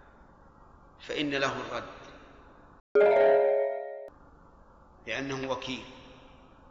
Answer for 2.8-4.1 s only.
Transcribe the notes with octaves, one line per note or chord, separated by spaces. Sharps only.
G#4
D#5
F5
E5
C#5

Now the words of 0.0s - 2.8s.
فإن له الرد